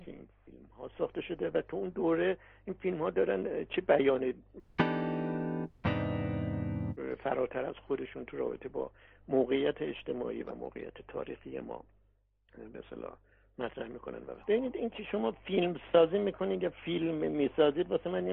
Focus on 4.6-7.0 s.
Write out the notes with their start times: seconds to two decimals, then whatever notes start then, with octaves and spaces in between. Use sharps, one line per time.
4.79 E3 B3 D4 D#4 G4 A4
5.85 E2 G#2 C3 B3 D4 D#4